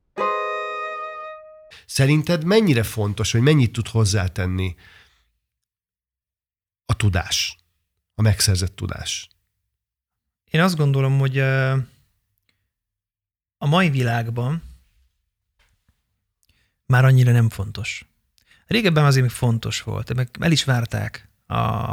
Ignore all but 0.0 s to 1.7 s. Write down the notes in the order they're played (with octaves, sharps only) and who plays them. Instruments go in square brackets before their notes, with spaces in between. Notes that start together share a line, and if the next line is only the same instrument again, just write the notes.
[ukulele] G#4 B4 C5 [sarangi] D#5